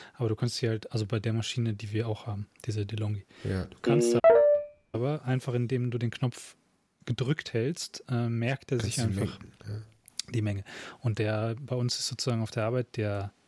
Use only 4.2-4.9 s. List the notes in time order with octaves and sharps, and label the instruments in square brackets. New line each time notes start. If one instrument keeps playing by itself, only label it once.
[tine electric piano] E5
A#4
D5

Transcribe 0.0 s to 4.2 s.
Aber du kannst sie halt, also bei der Maschine, die wir auch haben, diese DeLonghi, Ja, Du kannst Mhm.